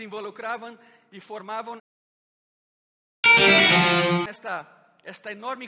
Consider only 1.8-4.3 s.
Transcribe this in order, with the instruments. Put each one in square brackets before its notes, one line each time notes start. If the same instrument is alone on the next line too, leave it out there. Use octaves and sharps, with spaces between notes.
[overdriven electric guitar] A#4
G3
E4
F#4
F3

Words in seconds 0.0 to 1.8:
involucravam e formavam